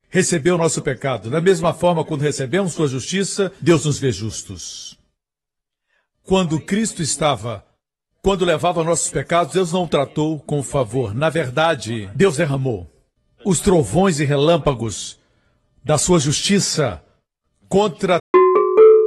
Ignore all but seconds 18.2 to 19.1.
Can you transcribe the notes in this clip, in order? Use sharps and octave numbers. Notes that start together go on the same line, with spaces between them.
F#4
G#4
A4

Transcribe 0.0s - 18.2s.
Recebeu nosso pecado. Da mesma forma, quando recebemos sua justiça, Deus nos vê justos. Quando Cristo estava, quando levava nossos pecados, Deus não o tratou com favor. Na verdade, Deus derramou os trovões e relâmpagos da sua justiça contra